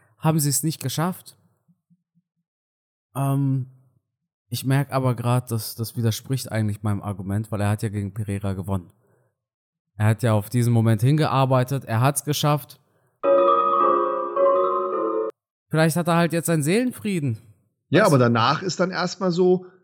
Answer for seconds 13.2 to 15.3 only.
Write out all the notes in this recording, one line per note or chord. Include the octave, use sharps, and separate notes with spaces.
D4 F4 A#4 C#5 D#6
D#6
D6
D#6
C#6
D4 F4 G#4 C5 D6
D4 F#4 A#4 C#5 C#6
C6
D#6
E6
E4 A4 C5